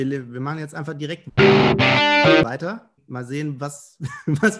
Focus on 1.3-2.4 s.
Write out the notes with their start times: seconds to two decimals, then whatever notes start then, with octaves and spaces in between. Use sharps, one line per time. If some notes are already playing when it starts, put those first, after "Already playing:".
1.38 D2 B2 G#3 G4 D5
1.80 C3 D4
1.96 D4
2.24 D#3 E4 F#4 C#5